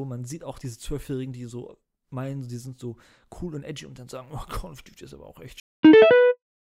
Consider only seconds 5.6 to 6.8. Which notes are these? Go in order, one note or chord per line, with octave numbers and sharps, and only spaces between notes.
D#4
A4
E5
B4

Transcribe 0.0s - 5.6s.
Man sieht auch diese Zwölfjährigen, die so meinen, die sind so cool und edgy und dann sagen, oh, Call of Duty ist aber auch echt